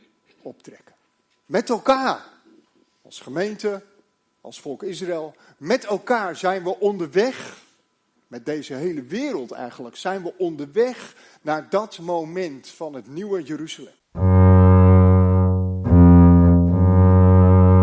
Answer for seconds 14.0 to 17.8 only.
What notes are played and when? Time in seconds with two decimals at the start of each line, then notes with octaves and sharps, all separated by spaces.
14.18 F#2
15.87 F2
16.71 F#2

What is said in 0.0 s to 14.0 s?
optrekken. Met elkaar, als gemeente, als volk Israël, met elkaar zijn we onderweg, met deze hele wereld eigenlijk, zijn we onderweg naar dat moment van het nieuwe Jeruzalem.